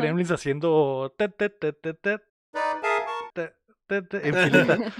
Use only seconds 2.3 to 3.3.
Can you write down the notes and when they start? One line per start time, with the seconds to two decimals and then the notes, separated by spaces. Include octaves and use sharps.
2.55 D#4 B4 D5
2.83 G#4 A#4 E5 F5 G#5 A5
3.07 A#4 A5 C#6